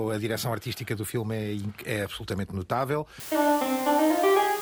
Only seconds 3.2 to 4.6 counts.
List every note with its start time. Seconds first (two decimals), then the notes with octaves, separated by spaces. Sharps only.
3.32 D#4
3.36 D4
3.61 C4
3.86 D4
3.98 D#4
4.11 F4
4.23 G4
4.36 G#4